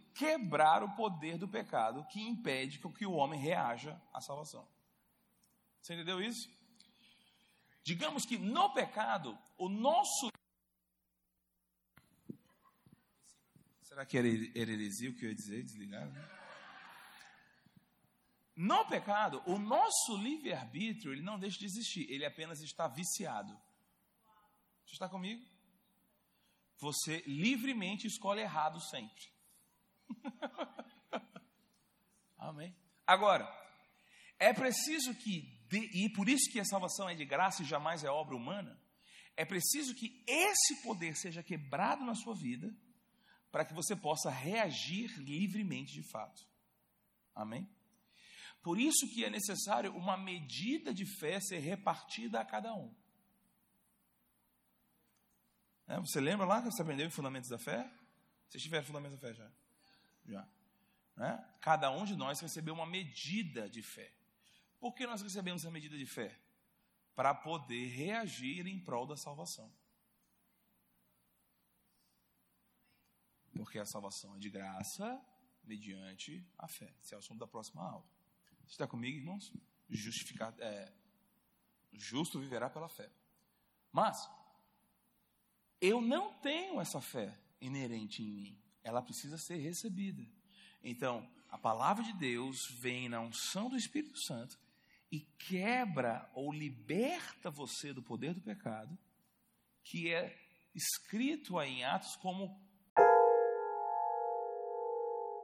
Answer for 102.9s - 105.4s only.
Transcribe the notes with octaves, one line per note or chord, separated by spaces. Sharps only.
G#4 A#4 B4 F5 G#5 A5